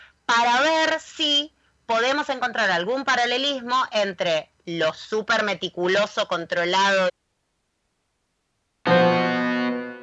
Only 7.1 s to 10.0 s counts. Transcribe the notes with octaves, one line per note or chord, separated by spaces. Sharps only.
F3 B3 F#4 C5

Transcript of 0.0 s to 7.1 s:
para ver si podemos encontrar algún paralelismo entre lo súper meticuloso, controlado